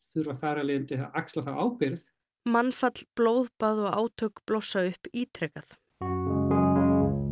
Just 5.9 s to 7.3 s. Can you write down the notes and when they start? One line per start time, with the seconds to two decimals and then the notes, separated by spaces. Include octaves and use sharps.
6.01 F#2 F#4
6.27 C#3 G#3
6.50 F#2 G#3 G#4
6.75 C#3 G#3
7.00 C#2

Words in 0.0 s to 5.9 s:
þurfa þar að leiðandi að axla það ábyrð. Mannfall, blóðbað og átök blossa upp ítrekkað.